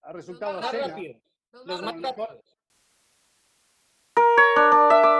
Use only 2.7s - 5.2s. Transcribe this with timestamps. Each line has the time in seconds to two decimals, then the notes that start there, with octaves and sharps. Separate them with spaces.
4.17 A#4
4.37 C#5
4.56 D4
4.72 D4
4.90 E5
5.03 D6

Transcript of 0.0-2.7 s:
Ha resultado Los Más Senna. Los Los más rápidos. rápidos.